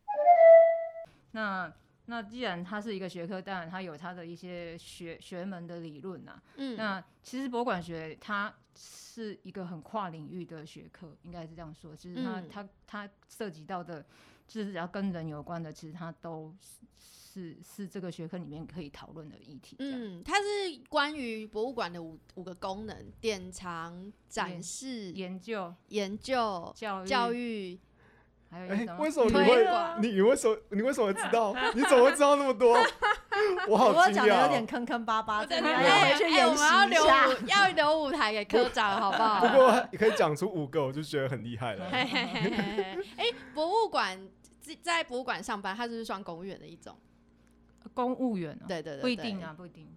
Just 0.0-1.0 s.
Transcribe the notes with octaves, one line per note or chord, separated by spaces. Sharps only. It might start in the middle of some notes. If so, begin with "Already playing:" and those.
G#5
D5
F5
E5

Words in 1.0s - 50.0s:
那那既然它是一个学科，当然它有它的一些学学门的理论呐。嗯，那其实博物馆学它是一个很跨领域的学科，应该是这样说。其实它、嗯它它涉及到的，就是只要跟人有关的，其实它都是是是这个学科里面可以讨论的议题。嗯，它是关于博物馆的五五个功能：典藏、展示、研究、研究、教育、教育。哎、还有？为什么你推会你你为什么你为什么会知道？你怎么会知道那么多？我好惊讶哦、讲的有点坑坑巴巴，真的哎要回去哎演我们要留习一下。舞要留舞台给科长，好不好？不过你可以讲出五个，我就觉得很厉害了。哎，博物馆在在博物馆上班，它就是算公务员的一种？公务员哦、对对对，不一定啊，不一定。